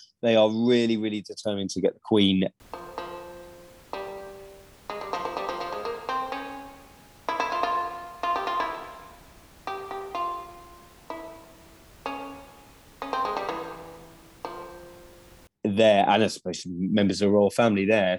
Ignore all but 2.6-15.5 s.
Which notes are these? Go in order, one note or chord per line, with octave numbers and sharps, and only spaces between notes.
F3
F3
G3
G#3
G3
F3
F3
G3
F3
F3
G#3
A#3
C4
C#4
E4
E4
F4
F4
F4
G4
F4
E4
G4
G4
F4
E4
C#4
C#4
C4
G#3
G3
E3
F3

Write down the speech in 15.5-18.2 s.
there, and especially members of the royal family there.